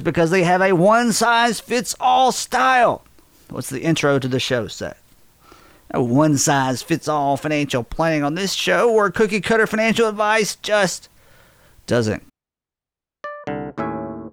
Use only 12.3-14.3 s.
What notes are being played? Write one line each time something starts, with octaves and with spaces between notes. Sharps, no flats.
D5
C2 D3
D#2 A2 C#4 E5 G#5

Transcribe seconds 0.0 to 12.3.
because they have a one size fits all style. What's the intro to the show say? No one size fits all financial planning on this show or cookie cutter financial advice just doesn't